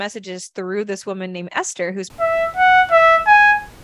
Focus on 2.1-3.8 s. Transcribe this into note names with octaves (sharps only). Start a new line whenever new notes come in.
E5
F#5
E5
G#5